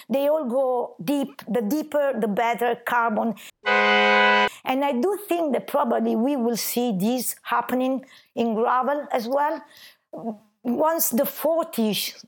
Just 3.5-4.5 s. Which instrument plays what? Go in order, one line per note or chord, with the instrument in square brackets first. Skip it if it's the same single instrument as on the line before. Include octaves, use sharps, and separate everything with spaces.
[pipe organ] G#3 B4 C5 F#5